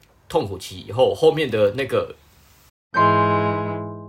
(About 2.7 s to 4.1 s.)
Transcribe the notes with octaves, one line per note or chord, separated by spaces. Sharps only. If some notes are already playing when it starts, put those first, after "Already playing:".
G#2 E3 G#3 C6 G6